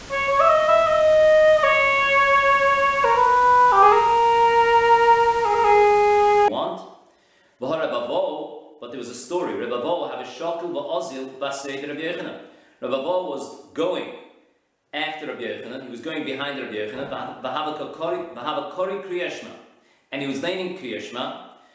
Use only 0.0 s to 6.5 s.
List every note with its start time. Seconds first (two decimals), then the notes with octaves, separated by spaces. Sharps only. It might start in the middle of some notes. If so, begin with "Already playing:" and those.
0.11 C#5
0.30 C#5
0.40 E5
0.49 D#5
0.68 E5
0.87 D#5
1.58 D#5
1.63 C#5
3.04 A#4
3.17 B4
3.72 G4
3.82 G#4
3.93 A#4
5.45 G#4
5.55 A#4
5.64 G#4